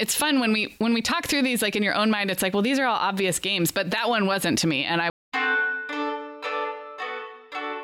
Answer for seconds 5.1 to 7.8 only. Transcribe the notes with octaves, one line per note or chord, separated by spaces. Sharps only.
C4 F#4 A4 F#6
D4 A4
B3 D4 A4 E6
B3 F#4 A4
D4 F#4 A4 E6